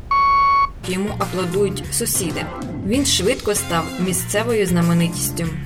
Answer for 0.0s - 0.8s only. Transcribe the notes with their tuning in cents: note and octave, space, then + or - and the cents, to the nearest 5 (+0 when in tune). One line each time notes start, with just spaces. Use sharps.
C#6 +5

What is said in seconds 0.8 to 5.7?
йому аплодують сусіди. Він швидко став місцевою знаменитістю.